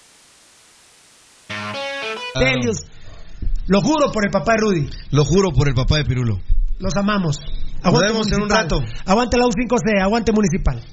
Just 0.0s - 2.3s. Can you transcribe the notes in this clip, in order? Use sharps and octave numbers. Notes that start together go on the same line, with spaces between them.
G#2
C#4
A3
B4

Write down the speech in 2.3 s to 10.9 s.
Telius. Lo juro por el papá de Rudy. Lo juro por el papá de Pirulo. Los amamos. Nos vemos en un Municipal. rato. Aguante la U5C, aguante Municipal.